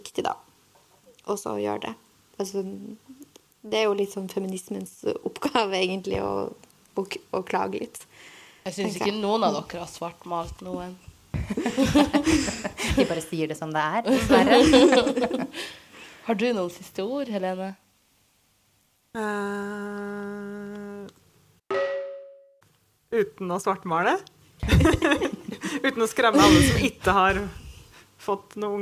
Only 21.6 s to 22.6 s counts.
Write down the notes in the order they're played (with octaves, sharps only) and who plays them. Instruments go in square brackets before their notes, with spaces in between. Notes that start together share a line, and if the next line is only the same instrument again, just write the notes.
[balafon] G4 C#5